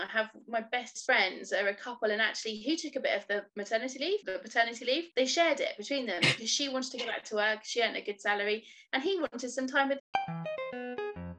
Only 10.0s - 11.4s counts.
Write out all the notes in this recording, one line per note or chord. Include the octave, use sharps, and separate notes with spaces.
G5
E3
D#5
C5
B3
G#4
F2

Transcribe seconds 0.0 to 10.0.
I have my best friends are a couple, and actually, who took a bit of the maternity leave, the paternity leave, they shared it between them because she wanted to go back to work, she earned a good salary, and he wanted some time with